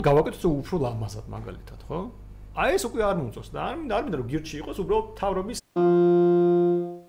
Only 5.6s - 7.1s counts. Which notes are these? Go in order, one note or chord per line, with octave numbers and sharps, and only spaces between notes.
F3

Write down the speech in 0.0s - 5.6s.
გავაკეთოთ უფრო ლამაზად მაგალითად, ხო? აი ეს უკვე არ მომწონს და არ მინდა არ მინდა რომ გირჩი იყოს უბრალოდ თავრობის